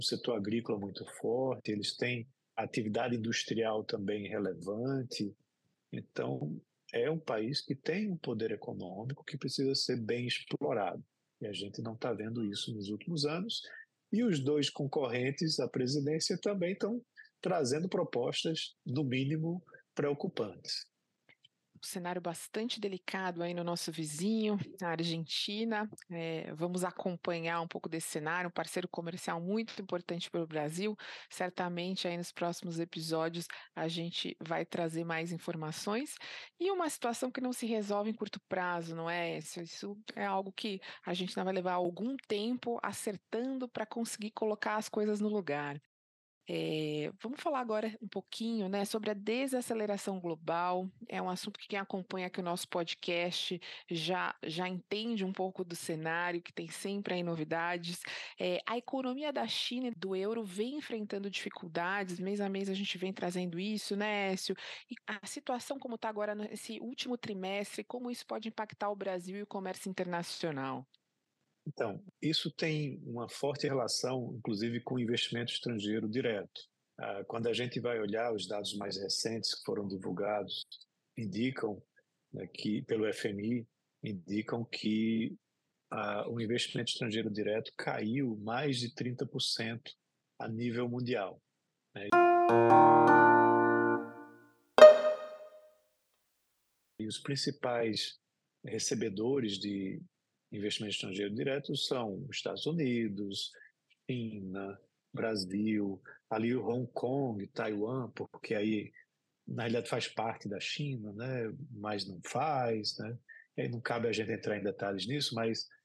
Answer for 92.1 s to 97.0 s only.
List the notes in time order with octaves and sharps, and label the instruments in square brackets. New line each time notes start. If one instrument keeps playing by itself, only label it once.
[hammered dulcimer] F4
A#2
D#3
D4
[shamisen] C5 D#5